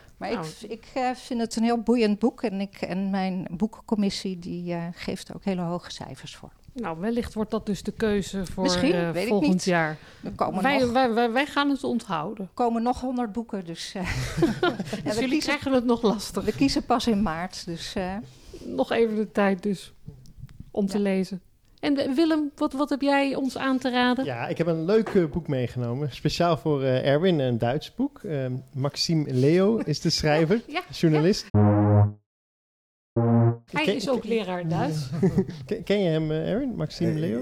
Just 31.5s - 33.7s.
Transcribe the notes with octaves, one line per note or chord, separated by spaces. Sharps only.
G#2
A#2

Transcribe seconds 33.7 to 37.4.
Hij Ken- is ook leraar Duits. Ken, ken je hem, eh, Erwin? Maxime Leo?